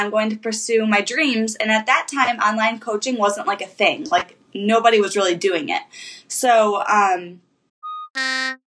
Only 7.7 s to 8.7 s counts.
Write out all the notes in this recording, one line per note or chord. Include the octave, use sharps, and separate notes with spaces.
D#6
C4 A#6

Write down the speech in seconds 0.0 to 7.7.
I'm going to pursue my dreams. And at that time, online coaching wasn't like a thing. Like nobody was really doing it. So, um,